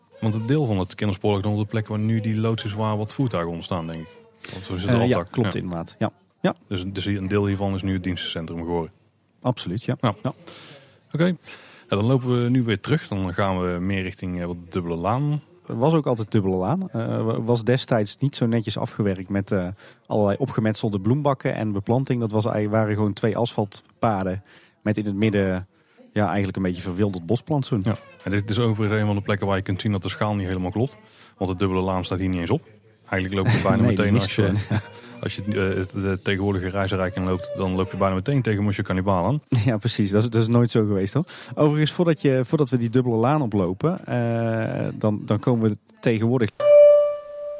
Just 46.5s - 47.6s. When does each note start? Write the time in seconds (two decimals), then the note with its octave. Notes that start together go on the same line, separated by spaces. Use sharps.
46.60 D5